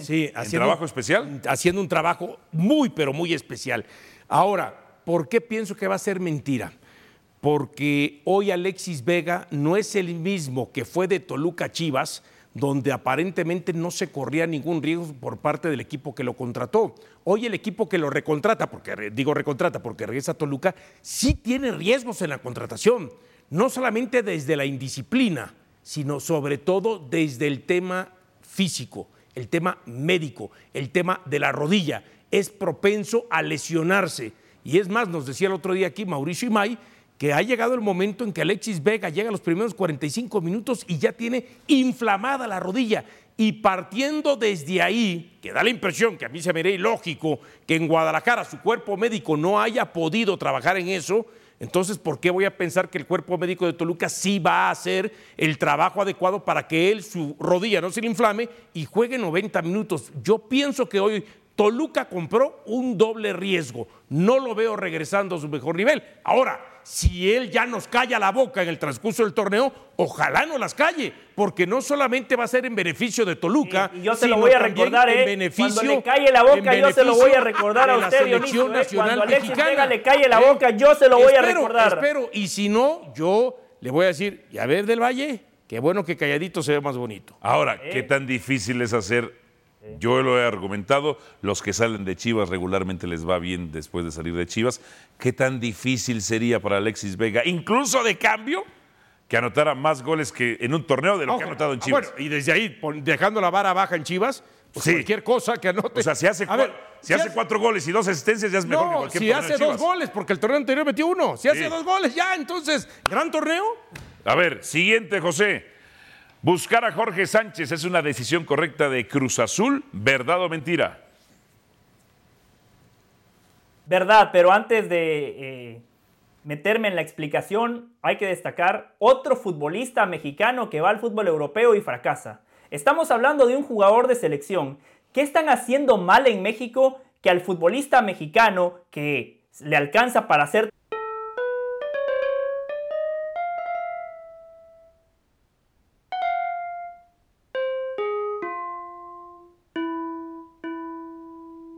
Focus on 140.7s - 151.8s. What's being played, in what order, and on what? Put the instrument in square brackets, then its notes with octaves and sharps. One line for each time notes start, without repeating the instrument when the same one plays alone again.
[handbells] A4
B4
D5
C#5
C5
C#5
D5
D#5
F5
E5
F5
E5
F#5
F5
C5
G#4
F4
E4
E4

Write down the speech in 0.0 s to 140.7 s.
Sí, en trabajo especial. Haciendo un trabajo muy, pero muy especial. Ahora, ¿por qué pienso que va a ser mentira? Porque hoy Alexis Vega no es el mismo que fue de Toluca Chivas, donde aparentemente no se corría ningún riesgo por parte del equipo que lo contrató. Hoy el equipo que lo recontrata, porque digo recontrata porque regresa a Toluca, sí tiene riesgos en la contratación, no solamente desde la indisciplina, sino sobre todo desde el tema físico, el tema médico, el tema de la rodilla. Es propenso a lesionarse. Y es más, nos decía el otro día aquí Mauricio Imay, que ha llegado el momento en que Alexis Vega llega a los primeros 45 minutos y ya tiene inflamada la rodilla. Y partiendo desde ahí, que da la impresión que a mí se me haría ilógico que en Guadalajara su cuerpo médico no haya podido trabajar en eso, entonces, ¿por qué voy a pensar que el cuerpo médico de Toluca sí va a hacer el trabajo adecuado para que él, su rodilla no se le inflame y juegue 90 minutos? Yo pienso que hoy Toluca compró un doble riesgo. No lo veo regresando a su mejor nivel. Ahora, si él ya nos calla la boca en el transcurso del torneo, ojalá no las calle, porque no solamente va a ser en beneficio de Toluca, Y yo se lo voy a recordar, en ¿eh? beneficio- Cuando le calle la boca, en yo se lo voy a beneficio recordar a de la usted, selección Dionisio, ¿eh? nacional Cuando Alexis mexicana. Vega le calle la ¿Eh? boca, yo se lo voy a recordar. Espero, y si no, yo le voy a decir, y a ver del Valle, qué bueno que calladito se ve más bonito. Ahora, ¿qué tan difícil es hacer? Yo lo he argumentado, los que salen de Chivas regularmente les va bien después de salir de Chivas. ¿Qué tan difícil sería para Alexis Vega, incluso de cambio, que anotara más goles que en un torneo de lo que ha anotado en Ah, Chivas? bueno, y desde ahí, dejando la vara baja en Chivas, pues Sí. cualquier cosa que anote. O sea, si hace, A ver, cua- si hace cuatro goles y dos asistencias, ya es mejor que no, cualquier si hace dos goles, porque el torneo anterior metió uno. Si hace dos goles, ya, entonces, gran torneo. A ver, siguiente, José. Buscar a Jorge Sánchez es una decisión correcta de Cruz Azul, ¿verdad o mentira? Verdad, pero antes de eh, meterme en la explicación, hay que destacar otro futbolista mexicano que va al fútbol europeo y fracasa. Estamos hablando de un jugador de selección. ¿Qué están haciendo mal en México que al futbolista mexicano que le alcanza para ser